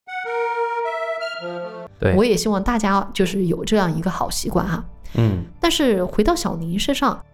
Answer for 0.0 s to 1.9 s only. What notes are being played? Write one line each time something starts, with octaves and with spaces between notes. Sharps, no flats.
F#5
A#4
E5
F6
F3
A3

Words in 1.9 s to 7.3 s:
对，我也希望大家就是有这样一个好习惯哈。嗯，但是回到小林身上，